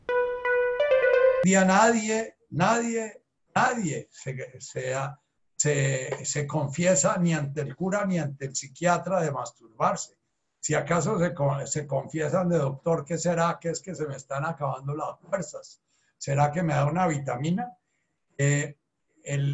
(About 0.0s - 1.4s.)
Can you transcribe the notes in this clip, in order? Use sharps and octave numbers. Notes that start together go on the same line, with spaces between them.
B4
B4
D5
C5
B4
C5